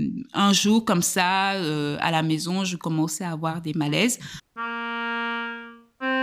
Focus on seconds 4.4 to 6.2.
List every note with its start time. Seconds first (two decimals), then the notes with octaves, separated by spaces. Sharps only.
4.58 A#3
6.01 C4